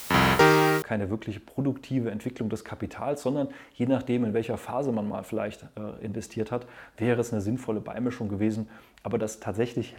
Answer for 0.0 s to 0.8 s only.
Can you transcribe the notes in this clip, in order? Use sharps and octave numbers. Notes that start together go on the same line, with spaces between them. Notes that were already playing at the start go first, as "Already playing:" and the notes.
C2 F2
D#3 G4 A#4